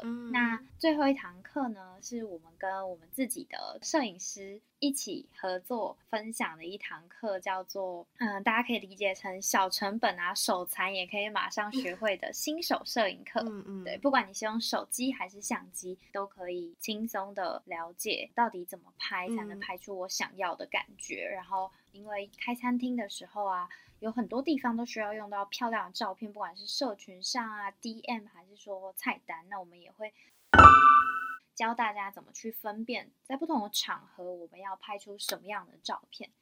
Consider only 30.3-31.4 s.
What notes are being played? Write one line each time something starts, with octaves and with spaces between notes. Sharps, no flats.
F#6
E6
D6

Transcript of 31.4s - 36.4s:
教大家怎么去分辨，在不同的场合我们要拍出什么样的照片。